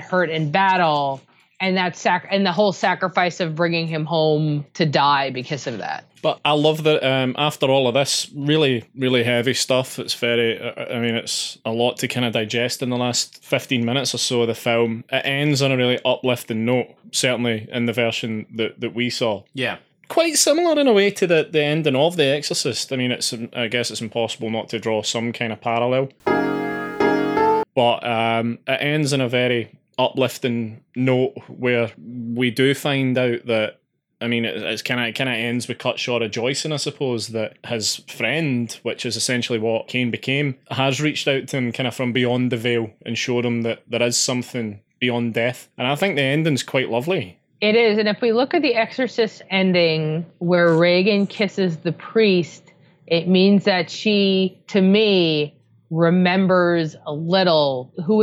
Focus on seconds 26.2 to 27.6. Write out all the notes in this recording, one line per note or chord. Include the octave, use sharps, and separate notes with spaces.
C#3 F#3 A#3 D#4 G#4
C#3 F#3 A#3 D#4 G#4
A4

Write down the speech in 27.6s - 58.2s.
but um, it ends in a very uplifting note where we do find out that I mean, it, it's kind of kind of ends with Cutshaw rejoicing, I suppose, that his friend, which is essentially what Kane became, has reached out to him kind of from beyond the veil and showed him that there is something beyond death. And I think the ending's quite lovely. It is, and if we look at the Exorcist ending where Regan kisses the priest, it means that she, to me, remembers a little who